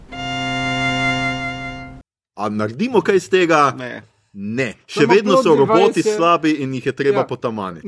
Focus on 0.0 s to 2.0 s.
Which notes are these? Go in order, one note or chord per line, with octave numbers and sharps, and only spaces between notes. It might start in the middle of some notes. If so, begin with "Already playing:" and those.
C3 F5